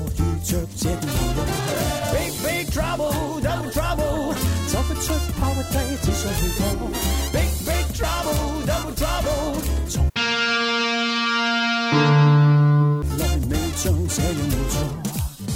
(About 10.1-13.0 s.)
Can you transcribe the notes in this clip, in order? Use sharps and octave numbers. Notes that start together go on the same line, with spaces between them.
A#3
D3